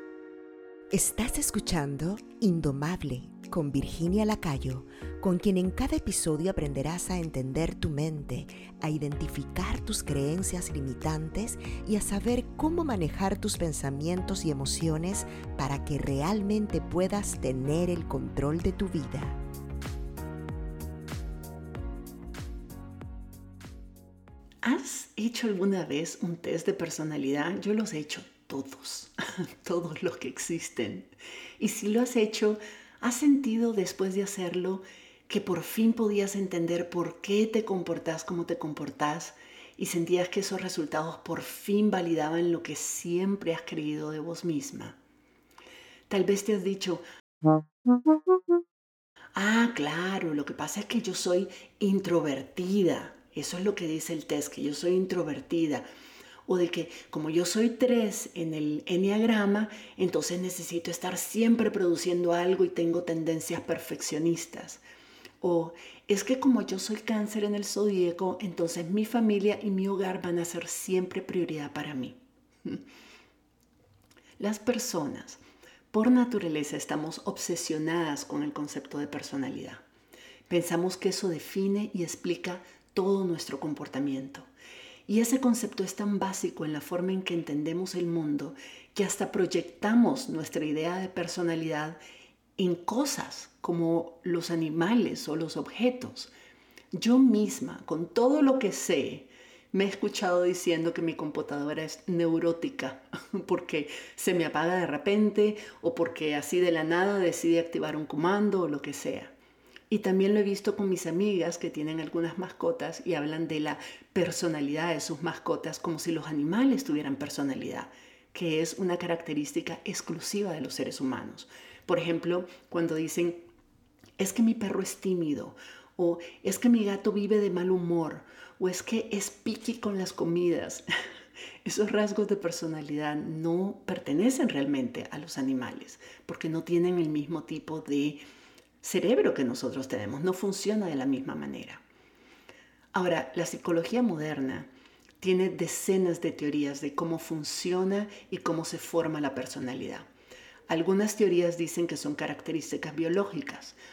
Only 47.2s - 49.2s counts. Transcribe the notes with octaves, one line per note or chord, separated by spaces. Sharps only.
D#3
B3
D#4
F#4
F4